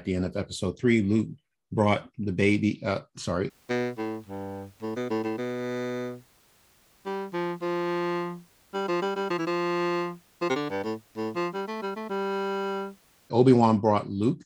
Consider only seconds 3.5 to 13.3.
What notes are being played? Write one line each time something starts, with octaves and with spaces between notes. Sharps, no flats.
B2
A2
G2
A2
B2
A2
A2
B2
G3
F3
F3
G3
F3
G3
G3
F3
E3
F3
F3
C3
D3
G2
A2
A2
F3
G3
A3
G3
A3
G3